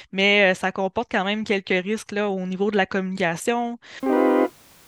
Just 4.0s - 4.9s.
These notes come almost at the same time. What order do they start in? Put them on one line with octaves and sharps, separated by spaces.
C4 G4 D#4 B4 F4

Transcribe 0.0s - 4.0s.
mais euh, ça comporte quand même quelques risques là, au niveau de la communication,